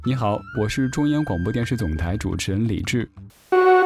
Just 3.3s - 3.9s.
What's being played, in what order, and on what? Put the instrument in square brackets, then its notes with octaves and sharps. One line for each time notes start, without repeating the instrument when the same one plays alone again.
[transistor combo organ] F#4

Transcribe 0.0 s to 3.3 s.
你好，我是中央广播电视总台主持人李志。